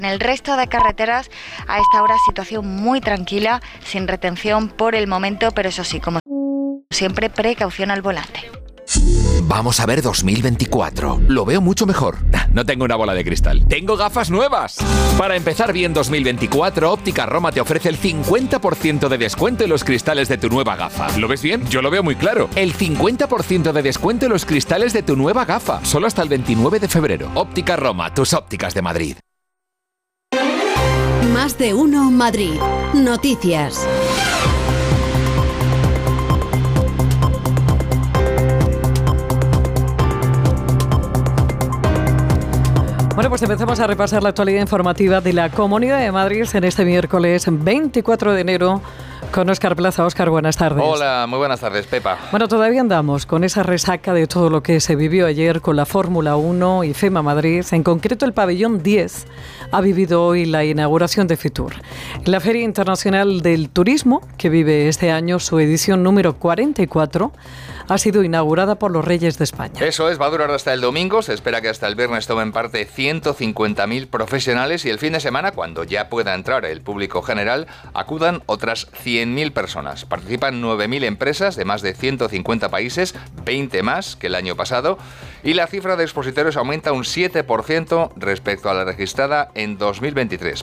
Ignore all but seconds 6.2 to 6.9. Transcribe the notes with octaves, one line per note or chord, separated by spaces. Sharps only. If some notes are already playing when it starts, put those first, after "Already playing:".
C#4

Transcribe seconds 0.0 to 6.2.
En el resto de carreteras, a esta hora situación muy tranquila, sin retención por el momento, pero eso sí, como